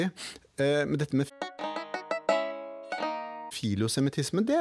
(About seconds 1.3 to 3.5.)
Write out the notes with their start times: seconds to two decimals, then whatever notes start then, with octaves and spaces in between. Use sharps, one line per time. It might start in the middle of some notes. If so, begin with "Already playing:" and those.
Already playing: C#4
1.42 F#4
1.59 D#3 G#3 D#4
1.76 E4
1.94 F#4
2.11 E5
2.29 G#3 C#4 E4 E5
2.92 F#5
2.98 D#3 A#3 D#4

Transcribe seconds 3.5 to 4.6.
filosemittisme, det